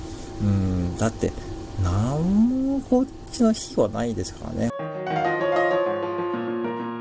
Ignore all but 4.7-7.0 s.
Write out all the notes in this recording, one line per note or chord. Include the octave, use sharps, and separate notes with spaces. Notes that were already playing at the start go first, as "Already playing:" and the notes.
Already playing: C#5
D#3
F#3
D#3 F#5
F5
F3 D#5
F3 C#5
F5
F3 D#5
F3 C#5
G#2
F3
F3
A#2
A#2
A#2 A#4
A#2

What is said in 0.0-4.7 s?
うん、だって、なんもこっちの非はないですからね。